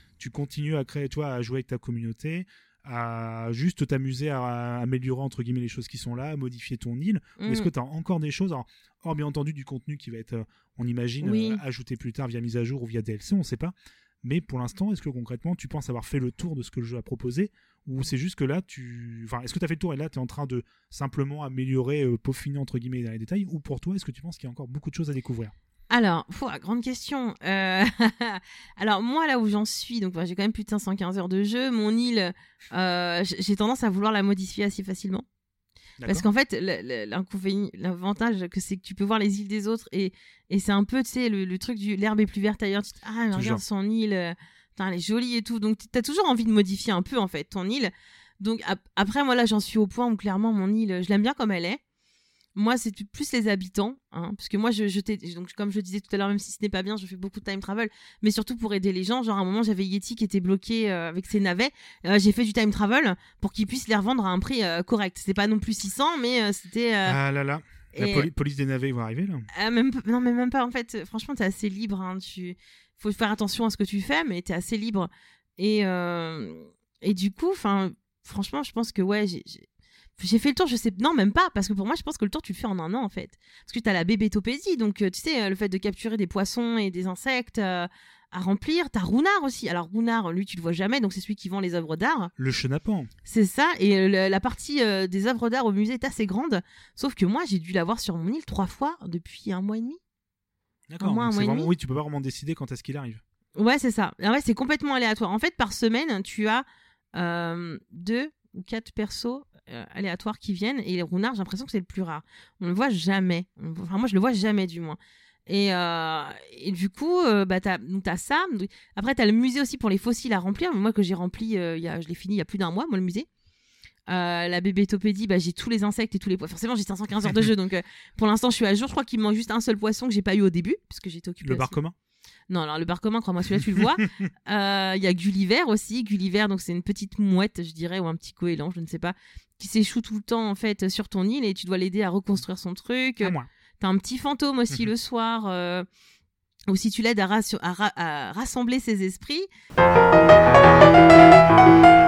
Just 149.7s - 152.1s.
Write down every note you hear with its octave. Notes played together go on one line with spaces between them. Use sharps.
F2 C5
F2 A#4
E3 D#5
E2 D#5
B2
C#5
E2
E3 D5
F5
E3
E5
E3 F5
E3 E5
A2
F#5
E3
F5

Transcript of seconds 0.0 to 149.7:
tu continues à créer, toi, à jouer avec ta communauté, à juste t'amuser à, améliorer, entre guillemets, les choses qui sont là, à modifier ton île. Ou est-ce mm. que tu as encore des choses, alors, hors bien entendu du contenu qui va être, euh, on imagine, Oui. euh, ajouté plus tard via mise à jour ou via DLC, on sait pas. Mais pour l'instant, est-ce que concrètement, tu penses avoir fait le tour de ce que le jeu a proposé Ou c'est juste que là, tu. Enfin, est-ce que tu as fait le tour et là, tu es en train de simplement améliorer, euh, peaufiner, entre guillemets, dans les détails Ou pour toi, est-ce que tu penses qu'il y a encore beaucoup de choses à découvrir? Alors, pfou, la grande question. Euh, Alors moi là où j'en suis, donc j'ai quand même plus de 515 heures de jeu. Mon île, euh, j'ai tendance à vouloir la modifier assez facilement. Parce qu'en fait, l'avantage que c'est que tu peux voir les îles des autres et, et c'est un peu, tu sais, le, le truc du l'herbe est plus verte ailleurs. Tu te- ah, mais regarde son île, euh, elle est jolie et tout. Donc t'as toujours envie de modifier un peu en fait ton île. Donc ap- après moi là j'en suis au point où clairement mon île, je l'aime bien comme elle est. Moi c'est plus les habitants, hein, parce que moi je, je donc comme je disais tout à l'heure, même si ce n'est pas bien, je fais beaucoup de time travel, mais surtout pour aider les gens. Genre à un moment j'avais Yeti qui était bloqué euh, avec ses navets, Euh, j'ai fait du time travel pour qu'ils puissent les revendre à un prix euh, correct. C'était pas non plus 600, mais euh, c'était Ah là là, la poli- police des navets va arriver là. ah, même non mais même pas en fait franchement t'es assez libre hein, tu faut faire attention à ce que tu fais mais t'es assez libre et et du coup enfin franchement je pense que ouais j'ai j'ai- fait le tour je sais non même pas parce que pour moi je pense que le tour tu le fais en un an en fait parce que t'as la bébétopédie donc euh, tu sais euh, le fait de capturer des poissons et des insectes euh, à remplir t'as Runard aussi alors Runard lui tu le vois jamais donc c'est celui qui vend les œuvres d'art Le chenapan. c'est ça, et le- la partie euh, des œuvres d'art au musée est assez grande, sauf que moi j'ai dû l'avoir sur mon île trois fois depuis un mois et demi. D'accord. Vraiment- demi. Oui, tu peux pas vraiment décider quand est-ce qu'il arrive. Ouais, c'est ça. Ah ouais, c'est complètement aléatoire. En fait, par semaine, tu as euh, deux ou quatre persos euh, aléatoires qui viennent, et les Runard, j'ai l'impression que c'est le plus rare. On le voit jamais. Enfin, moi je le vois jamais du moins. Et, euh, et du coup, euh, bah, t'as, t'as ça. Après, t'as le musée aussi pour les fossiles à remplir. Moi, que j'ai rempli, euh, il y a, je l'ai fini il y a plus d'un mois, moi, le musée. Euh, la bébétopédie, bah, j'ai tous les insectes et tous les poissons. Forcément, j'ai 515 heures de jeu, donc euh, pour l'instant, je suis à jour. Je crois qu'il me manque juste un seul poisson que j'ai pas eu au début, parce que j'étais occupée. Le bar commun? Non, alors le bar commun, crois-moi, celui-là, tu le vois. Euh, Il y a Gulliver aussi. Gulliver, donc c'est une petite mouette, je dirais, ou un petit goéland, je ne sais pas, qui s'échoue tout le temps, en fait, sur ton île et tu dois l'aider à reconstruire son truc. À moi. T'as un petit fantôme aussi Mhm. le soir. Euh, ou si tu l'aides à, rassio- à ra- à rassembler ses esprits,